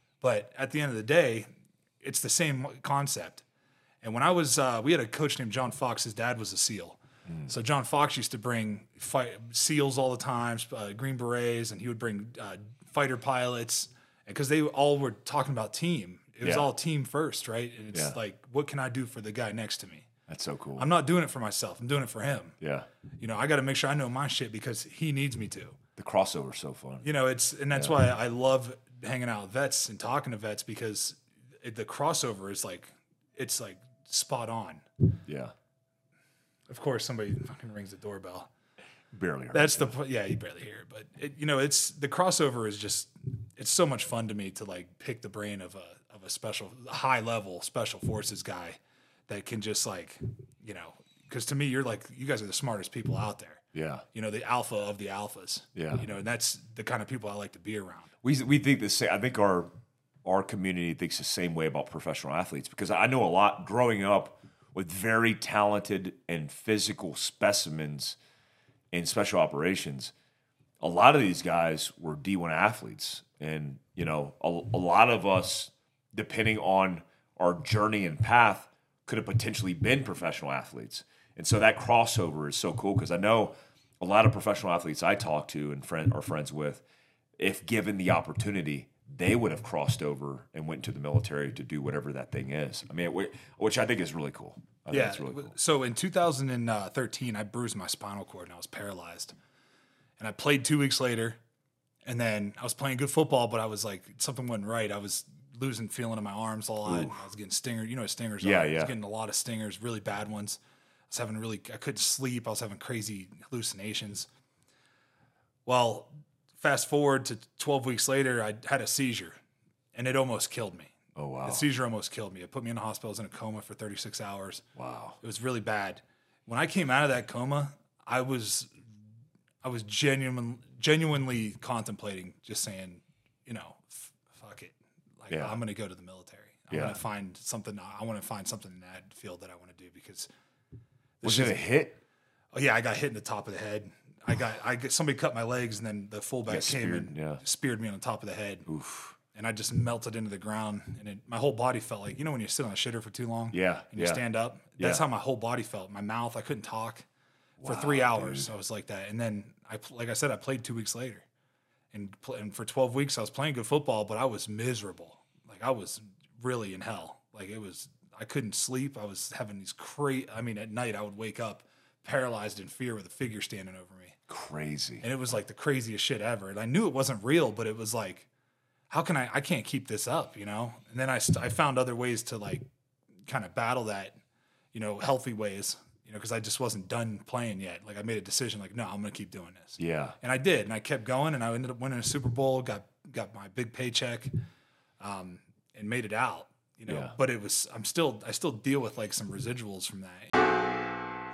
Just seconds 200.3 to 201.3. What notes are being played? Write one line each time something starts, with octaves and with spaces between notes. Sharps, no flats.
B1 C4 F#4 G#4 A4 D6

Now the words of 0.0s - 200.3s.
but at the end of the day, it's the same concept. And when I was, uh, we had a coach named John Fox. His dad was a SEAL. So John Fox used to bring fight, SEALs all the time, uh, Green Berets, and he would bring uh, fighter pilots, because they all were talking about team. It was Yeah. all team first, right? And it's Yeah. like, what can I do for the guy next to me? That's so cool. I'm not doing it for myself. I'm doing it for him. yeah. You know, I got to make sure I know my shit because he needs me to. The crossover's so fun. You know, it's and that's why I love hanging out with vets and talking to vets because it, the crossover is like it's like spot on. Yeah. Of course, somebody fucking rings the doorbell. Barely heard. That's the po- yeah, you barely hear it, but it, you know, it's the crossover is just it's so much fun to me to like pick the brain of a of a special high level special forces guy that can just like you know because to me you're like you guys are the smartest people out there. yeah. You know, the alpha of the alphas. Yeah. You know, and that's the kind of people I like to be around. We we think the same. I think our our community thinks the same way about professional athletes because I know a lot growing up with very talented and physical specimens in special operations. A lot of these guys were D1 athletes, and you know, a, a lot of us, depending on our journey and path, could have potentially been professional athletes. And so that crossover is so cool because I know a lot of professional athletes I talk to and friend are friends with, if given the opportunity, they would have crossed over and went to the military to do whatever that thing is. I mean, which I think is really cool. I think Yeah. really cool. So in 2013, I bruised my spinal cord and I was paralyzed. And I played two weeks later. And then I was playing good football, but I was like, something wasn't right. I was losing feeling in my arms a lot. I was getting stingers. You know what stingers Yeah, are. I yeah. was getting a lot of stingers, really bad ones. I was having really, I couldn't sleep. I was having crazy hallucinations. Well, fast forward to 12 weeks later, I had a seizure and it almost killed me. Oh wow. The seizure almost killed me. It put me in the hospital. I was in a coma for 36 hours. Wow. It was really bad. When I came out of that coma, I was I was genuine, genuinely contemplating just saying, you know, f- fuck it. Like Yeah. I'm going to go to the military. I'm Yeah. going to find something I want to find something in that field that I want to do because Was it a hit? oh yeah, I got hit in the top of the head. I got I got, somebody cut my legs and then the fullback came speared, and yeah. speared me on the top of the head. Oof. And I just melted into the ground and it, my whole body felt like you know when you sit on a shitter for too long Yeah, and you yeah. stand up that's Yeah. how my whole body felt my mouth I couldn't talk for three hours I was like that and then I like I said I played two weeks later and and for 12 weeks I was playing good football but I was miserable like I was really in hell like it was I couldn't sleep I was having these crazy I mean at night I would wake up paralyzed in fear with a figure standing over me Crazy. and it was like the craziest shit ever. And I knew it wasn't real, but it was like, how can I? I can't keep this up, you know. And then I st- I found other ways to like kind of battle that, you know, healthy ways, you know, because I just wasn't done playing yet. Like I made a decision, like no, I'm gonna keep doing this. Yeah. And I did, and I kept going, and I ended up winning a Super Bowl, got got my big paycheck, um, and made it out. You know, Yeah. but it was I'm still I still deal with like some residuals from that.